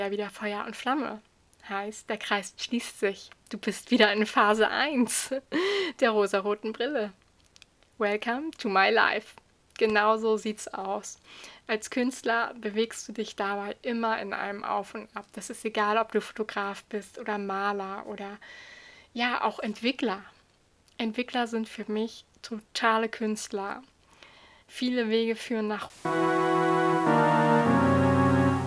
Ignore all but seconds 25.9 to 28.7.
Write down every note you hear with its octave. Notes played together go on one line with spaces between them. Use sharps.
E3 F#4
D#3 A#3 D4
F#2 C3 C#4